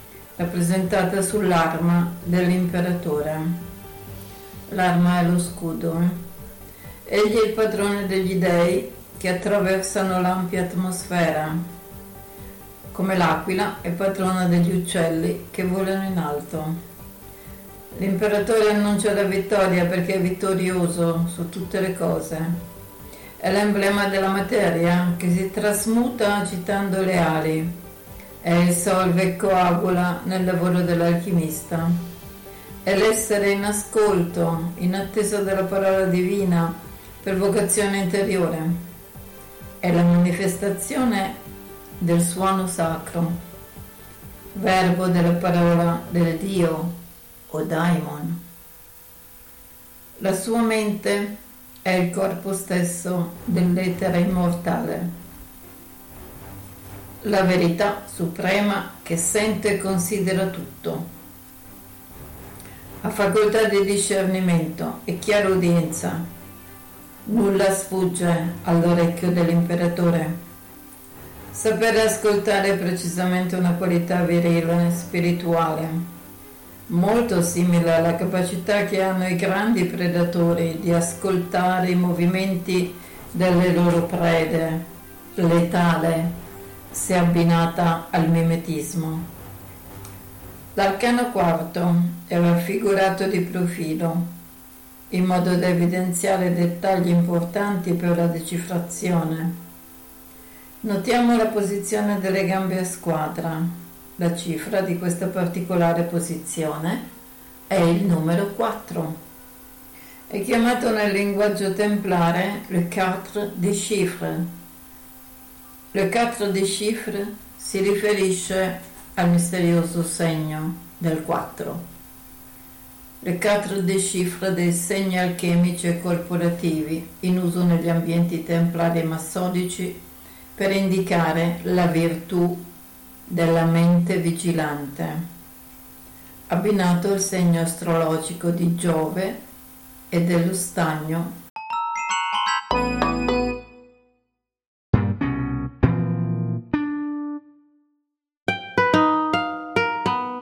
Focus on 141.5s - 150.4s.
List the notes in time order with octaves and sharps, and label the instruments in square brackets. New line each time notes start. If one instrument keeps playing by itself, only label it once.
[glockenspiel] A5
A#5 E6
C7 D#7 E7
A#5 C#6 F#6 C#7 F7 F#7
G#5 A5 B5 C6 F#7 G7
C6 E6 G6 G#6 B6 F7
[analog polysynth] A1 B3 D#7 [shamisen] B5
[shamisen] E3
B4
[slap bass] G2 A#2 G3
C2 B2 C#4
A#2 E3 F3 C4
D4
[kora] G5
B4
D#4
F5
A#4
B3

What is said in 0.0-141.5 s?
rappresentata sull'arma dell'imperatore. L'arma è lo scudo. Egli è il padrone degli dei che attraversano l'ampia atmosfera. Come l'aquila è padrona degli uccelli che volano in alto. L'imperatore annuncia la vittoria perché è vittorioso su tutte le cose. È l'emblema della materia che si trasmuta agitando le ali è il solve e coagula nel lavoro dell'alchimista. È l'essere in ascolto, in attesa della parola divina, per vocazione interiore. È la manifestazione del suono sacro, verbo della parola del Dio o daimon. La sua mente è il corpo stesso dell'etere immortale la verità suprema che sente e considera tutto. Ha facoltà di discernimento e chiara udienza. Nulla sfugge all'orecchio dell'imperatore. Sapere ascoltare precisamente una qualità virile, spirituale, molto simile alla capacità che hanno i grandi predatori di ascoltare i movimenti delle loro prede, letale se abbinata al mimetismo. L'arcano quarto è raffigurato di profilo, in modo da evidenziare dettagli importanti per la decifrazione. Notiamo la posizione delle gambe a squadra. La cifra di questa particolare posizione è il numero 4. È chiamato nel linguaggio templare le quatre des chiffres le quatre des chiffres si riferisce al misterioso segno del 4. Le quatre des chiffres dei segni alchemici e corporativi in uso negli ambienti templari e massonici per indicare la virtù della mente vigilante, abbinato al segno astrologico di Giove e dello stagno